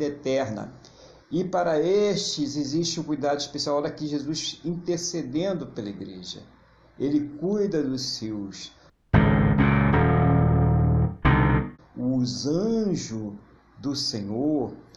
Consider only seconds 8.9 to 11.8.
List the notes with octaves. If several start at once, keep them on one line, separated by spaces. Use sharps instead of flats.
G#1 C#2 A2
C#2 F#2 A#2
D#1 F#2
C2 B2 D3 D#3